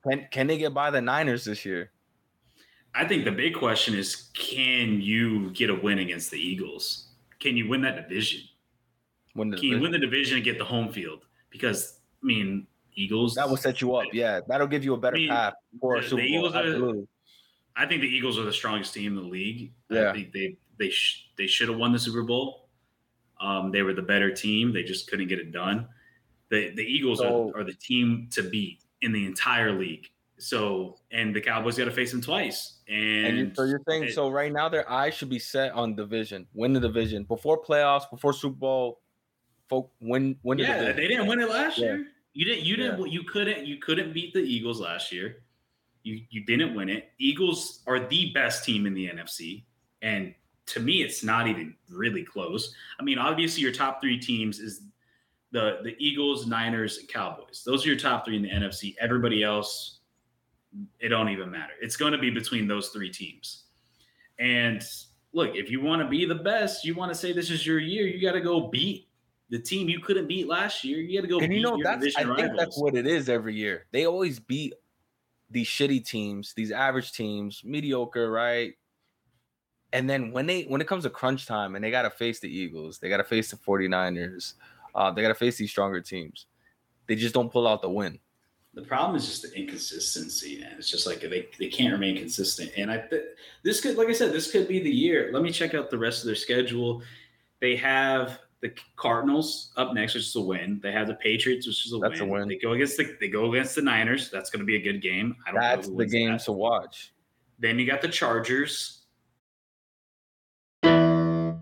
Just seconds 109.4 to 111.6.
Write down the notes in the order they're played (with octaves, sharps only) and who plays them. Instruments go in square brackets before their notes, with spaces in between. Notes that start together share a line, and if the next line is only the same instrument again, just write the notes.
[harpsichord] E2 [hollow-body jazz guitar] E4 B4 D5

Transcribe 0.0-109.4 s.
Can can they get by the Niners this year? I think the big question is can you get a win against the Eagles? Can you win that division? Win can division. win the division and get the home field? Because I mean, Eagles that will set you up. Yeah, that'll give you a better I mean, path for a Super the Bowl. Are, I think the Eagles are the strongest team in the league. Yeah. I think they they sh- they should have won the Super Bowl. Um, they were the better team. They just couldn't get it done. The the Eagles so, are, are the team to beat in the entire league. So and the Cowboys got to face them twice. And, and so you're saying it, so right now their eyes should be set on division, win the division before playoffs, before Super Bowl. Folk win win. Yeah, the they didn't win it last yeah. year. You didn't. You didn't. Yeah. You couldn't. You couldn't beat the Eagles last year. You you didn't win it. Eagles are the best team in the NFC, and to me, it's not even really close. I mean, obviously, your top three teams is the the Eagles, Niners, and Cowboys. Those are your top three in the NFC. Everybody else, it don't even matter. It's going to be between those three teams. And look, if you want to be the best, you want to say this is your year. You got to go beat the team you couldn't beat last year. You got to go. And you know that's I think that's what it is every year. They always beat these shitty teams, these average teams, mediocre, right? and then when they when it comes to crunch time and they got to face the Eagles, they got to face the 49ers, uh, they got to face these stronger teams. They just don't pull out the win. The problem is just the inconsistency, and it's just like they, they can't remain consistent. And I th- this could, like I said, this could be the year. Let me check out the rest of their schedule. They have the Cardinals up next, which is a win. They have the Patriots, which is a, That's win. a win. They go against the they go against the Niners. That's going to be a good game. I don't That's know the game that. to watch. Then you got the Chargers